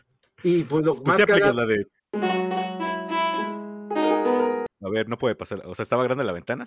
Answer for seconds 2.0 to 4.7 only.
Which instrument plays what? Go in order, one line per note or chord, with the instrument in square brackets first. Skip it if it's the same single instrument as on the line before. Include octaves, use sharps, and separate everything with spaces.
[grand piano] G#3
[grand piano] F#3 [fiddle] F#4
[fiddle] F#4
E4
E4
[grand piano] G#3
G#4
[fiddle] D#4 [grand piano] F#4
[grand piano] A#4
G#4
[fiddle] B3 [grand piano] A#4
[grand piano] A#4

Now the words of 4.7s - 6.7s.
a ver, no puede pasar. O sea, ¿estaba grande la ventana?